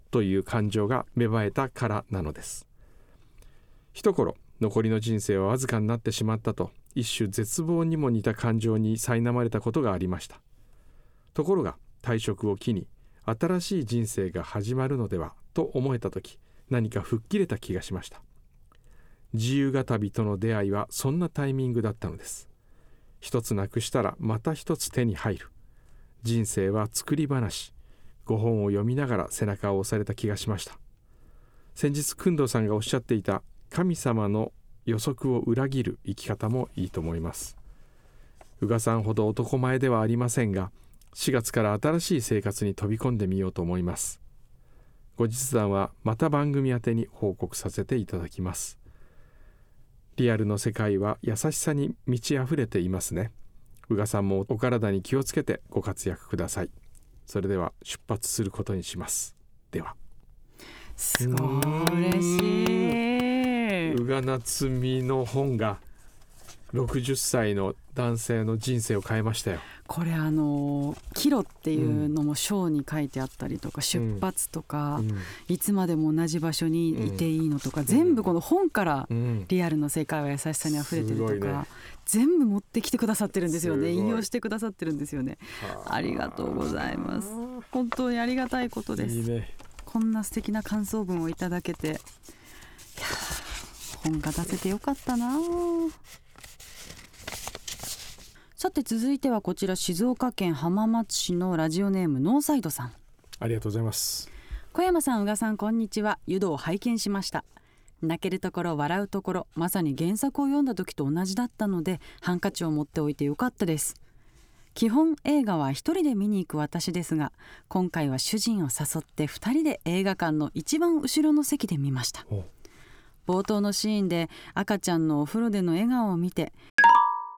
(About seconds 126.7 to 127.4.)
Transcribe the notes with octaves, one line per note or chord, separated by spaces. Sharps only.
G#6
A#5
B5
D6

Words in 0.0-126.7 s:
という感情が芽生えたからなのです。一頃残りの人生はわずかになってしまったと一種絶望にも似た感情に苛まれたことがありました。ところが退職を機に新しい人生が始まるのではと思えた時何か吹っ切れた気がしました。自由が旅との出会いはそんなタイミングだったのです。一つなくしたらまた一つ手に入る。人生は作り話。5本を読みながら背中を押された気がしました。先日工藤さんがおっしゃっていた神様の予測を裏切る生き方もいいと思います。宇賀さんほど男前ではありませんが 4月から新しい生活に飛び込んでみようと思います。後日談はまた番組宛てに報告させていただきます。リアルの世界は優しさに満ち溢れていますね。宇賀さんもお体に気をつけてご活躍ください。それでは出発することにします。では。すごい。嬉しい宇賀夏美の本が 60歳の男性の人生を変えましたよ。これあの「キロ」っていうのも章に書いてあったりとか、出発とか、うん。いつまでも同じ場所にいていいのとか、全部この本からうん。リアルの世界は優しさにあふれてるとか、ね。全部持ってきてくださってるんですよね。引用してくださってるんですよね。あ。りがとうございます。本当にありがたいことです。ね。こんな素敵な感想文をいただけて。いやー本が出せてよかったなさて続いてはこちら静岡県浜松市のラジオネームノーサイドさん。ありがとうございます。小山さん宇賀さんこんにちは。湯道を拝見しました。泣けるところ笑うところまさに原作を読んだ時と同じだったのでハンカチを持っておいてよかったです。基本映画は一人で見に行く私ですが今回は主人を誘って二人で映画館の一番後ろの席で見ました。お冒頭のシーンで赤ちゃんのお風呂での笑顔を見て